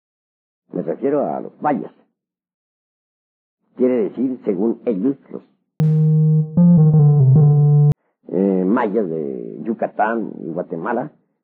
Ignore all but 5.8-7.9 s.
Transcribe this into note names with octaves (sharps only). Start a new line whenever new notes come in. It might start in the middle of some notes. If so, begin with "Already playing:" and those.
Already playing: D#3
F3
D#3
D#3
D3
C3
D#3
D3